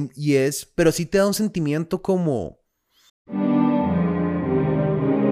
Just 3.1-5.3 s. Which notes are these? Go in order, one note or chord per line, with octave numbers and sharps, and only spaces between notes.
D#3 G3 B3 D4
F2 D3 F3 G#3
C#2 C3 D#3 G3
C3 D#3 G#3 C#4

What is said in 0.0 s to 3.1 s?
y es... Pero sí te da un sentimiento como...